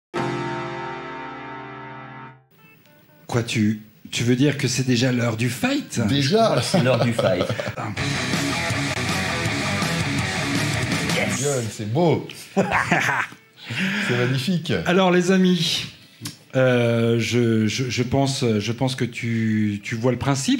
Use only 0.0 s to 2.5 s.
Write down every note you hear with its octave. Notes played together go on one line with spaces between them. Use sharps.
D2 C3 F3